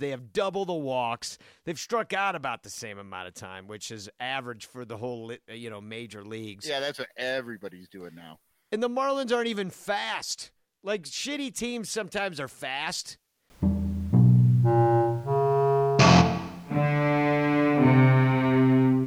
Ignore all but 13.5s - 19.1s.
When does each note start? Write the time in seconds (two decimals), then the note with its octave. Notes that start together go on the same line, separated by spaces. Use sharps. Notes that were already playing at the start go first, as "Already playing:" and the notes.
13.62 E2 G3 D4
14.13 G#2 B2 F#3
14.64 A#2
15.23 C#3
15.99 C2 F2
16.71 D3
17.80 C3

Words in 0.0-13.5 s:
They have double the walks. They've struck out about the same amount of time, which is average for the whole you know major leagues. Yeah, that's what everybody's doing now. And the Marlins aren't even fast. Like shitty teams sometimes are fast.